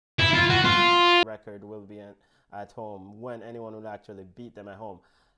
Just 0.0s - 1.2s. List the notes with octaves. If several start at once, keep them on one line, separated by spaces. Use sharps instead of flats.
E4
F4
F#4
F4